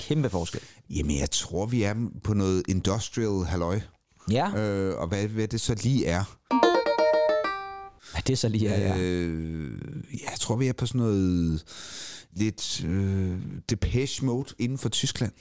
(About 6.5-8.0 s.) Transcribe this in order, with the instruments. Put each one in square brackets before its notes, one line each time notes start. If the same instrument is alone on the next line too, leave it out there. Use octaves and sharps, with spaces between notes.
[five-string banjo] A#3 [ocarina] C4
[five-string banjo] F4 [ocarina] A#4
[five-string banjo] A#4 [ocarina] C5
[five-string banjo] A#4 [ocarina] D5
[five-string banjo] A#4 [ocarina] D#5
[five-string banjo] A#4
A4
G4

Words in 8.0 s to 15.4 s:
hvad det så lige er, ja. Øh, jeg tror, vi er på sådan noget lidt øh, Depeche Mode inden for Tyskland.